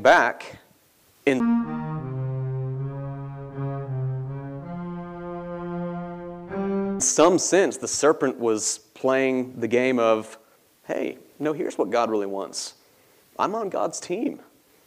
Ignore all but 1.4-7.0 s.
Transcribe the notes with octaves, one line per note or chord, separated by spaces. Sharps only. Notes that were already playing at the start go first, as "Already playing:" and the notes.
Already playing: A#3
D#3
C3
C#3
C#3
C3
C#3
F3
G3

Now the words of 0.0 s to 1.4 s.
back, in